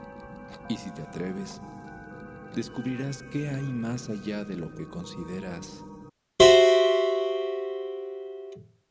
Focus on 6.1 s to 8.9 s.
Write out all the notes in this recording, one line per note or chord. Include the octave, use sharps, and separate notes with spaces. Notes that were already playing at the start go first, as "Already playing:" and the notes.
F#4 G4 C5 E5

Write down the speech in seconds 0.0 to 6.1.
Y si te atreves, descubrirás qué hay más allá de lo que consideras